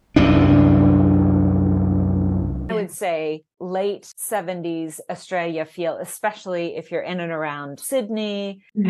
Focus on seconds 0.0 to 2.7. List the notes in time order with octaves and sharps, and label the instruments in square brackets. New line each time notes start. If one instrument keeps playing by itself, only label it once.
[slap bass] C2 F#2 E3 D4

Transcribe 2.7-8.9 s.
I would say late 70s Australia feel, especially if you're in and around Sydney. Mm-hmm.